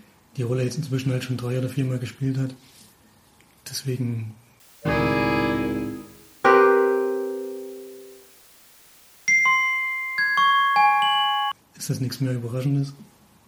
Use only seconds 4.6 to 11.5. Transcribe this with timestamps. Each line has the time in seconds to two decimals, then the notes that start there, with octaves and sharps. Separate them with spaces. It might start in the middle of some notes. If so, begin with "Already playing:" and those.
4.85 G#1 C#2 A2 D#3 E4 G#4 A#4 D5
6.44 C4 G4 A#4 B4
9.28 C7
9.45 C6
10.18 G#6
10.37 C#6
10.76 G#5
11.02 F#7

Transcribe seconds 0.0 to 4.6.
die Rolle jetzt inzwischen halt schon drei oder viermal gespielt hat. Deswegen